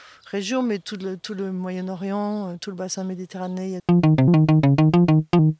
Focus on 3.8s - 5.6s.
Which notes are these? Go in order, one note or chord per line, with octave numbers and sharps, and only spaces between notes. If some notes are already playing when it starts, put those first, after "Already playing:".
F3
D#3
C3
F3
D#3
D#3
C#3
D#3
F3
D#3
F3
D#3